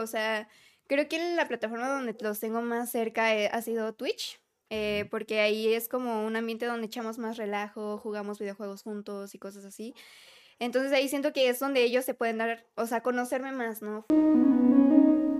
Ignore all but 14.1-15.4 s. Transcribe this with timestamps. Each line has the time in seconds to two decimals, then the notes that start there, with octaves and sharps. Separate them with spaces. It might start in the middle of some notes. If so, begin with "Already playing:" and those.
Already playing: D#4
14.34 B3
14.43 C#4
14.51 B3
14.72 C#4
14.91 D#4